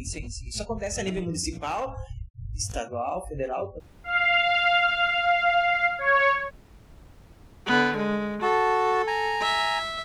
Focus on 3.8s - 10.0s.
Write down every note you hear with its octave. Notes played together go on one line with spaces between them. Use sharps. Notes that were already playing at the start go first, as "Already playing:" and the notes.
F5
C#5
D3 B3
G#3
F#4 A4 A5
G#5 A#5
E5